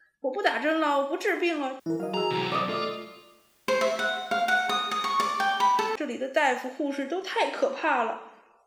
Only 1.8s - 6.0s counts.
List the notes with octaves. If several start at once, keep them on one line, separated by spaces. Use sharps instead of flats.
E3 E4 A#4
F#3 D#5 F5
F#4 G#4 A#5 E6
C3 E3 F#3
D5 D#5
A3 F4
C5
E5
F#5
F5
F#5
D#6
D#6
C#6
D5
G5
B5
A4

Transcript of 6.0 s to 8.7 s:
这里的大夫护士都太可怕了！”